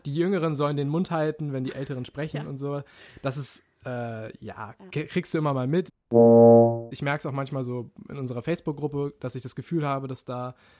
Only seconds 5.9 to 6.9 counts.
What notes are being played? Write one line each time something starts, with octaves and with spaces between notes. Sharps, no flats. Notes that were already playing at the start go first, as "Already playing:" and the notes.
A#2